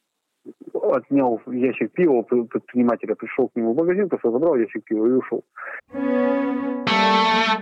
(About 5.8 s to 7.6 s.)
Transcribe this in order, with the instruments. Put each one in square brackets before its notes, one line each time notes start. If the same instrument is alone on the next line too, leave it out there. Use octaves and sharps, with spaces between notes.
[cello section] B3 C#4
[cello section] G3 A#3 [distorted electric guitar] A3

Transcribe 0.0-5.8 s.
отнял ящик пива предпринимателя, пришел к нему в магазин, просто забрал ящик пива и ушел.